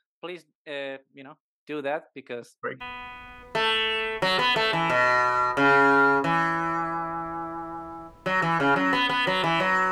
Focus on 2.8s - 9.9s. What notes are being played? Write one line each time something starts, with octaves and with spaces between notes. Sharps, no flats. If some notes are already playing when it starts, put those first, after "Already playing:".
Already playing: B3
A3
F#3
B3
A3
E3
B2
C#3
E3
F#3
E3
C#3
F#3
B3
B3
F#3
E3
F#3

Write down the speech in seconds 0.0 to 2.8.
please, uh, you know, do that because Break.